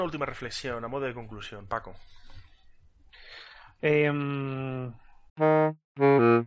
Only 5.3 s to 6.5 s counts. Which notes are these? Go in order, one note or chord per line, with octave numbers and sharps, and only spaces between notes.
D#3
C#3
A#2